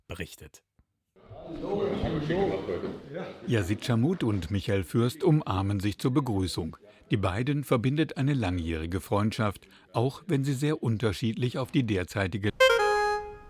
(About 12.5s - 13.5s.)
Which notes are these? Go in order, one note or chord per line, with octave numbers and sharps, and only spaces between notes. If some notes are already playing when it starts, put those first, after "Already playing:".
C5
A#4
G#4